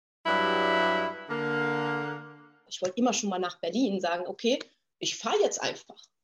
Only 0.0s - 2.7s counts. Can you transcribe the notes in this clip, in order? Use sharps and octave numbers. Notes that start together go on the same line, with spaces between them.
G2 F#3 G3 E4
D3 A#3